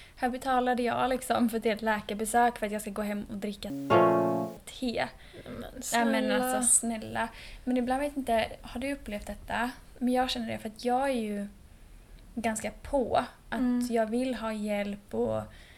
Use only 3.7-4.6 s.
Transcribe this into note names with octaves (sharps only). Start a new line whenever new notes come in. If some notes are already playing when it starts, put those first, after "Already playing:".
Already playing: C#3
A#2 F3 A3 C#4 F5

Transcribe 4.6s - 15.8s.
te. Men Nej snälla. men alltså snälla. Men ibland vet jag inte, har du upplevt detta? Men jag känner det för att jag är ju ganska på att Mm. jag vill ha hjälp och